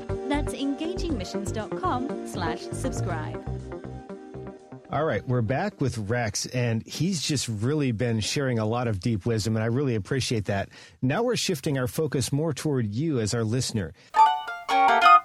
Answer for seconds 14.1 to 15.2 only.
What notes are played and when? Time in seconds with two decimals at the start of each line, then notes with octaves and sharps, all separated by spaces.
14.14 D#4 A5 D6
14.26 F#5
14.48 F5
14.69 C#4 G4 A#4 C#6
14.88 A3 A#3 G4 F#5
15.02 F4 F#5 D#6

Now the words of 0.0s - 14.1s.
That's engagingmissions.com slash subscribe. All right, we're back with Rex, and he's just really been sharing a lot of deep wisdom, and I really appreciate that. Now we're shifting our focus more toward you as our listener.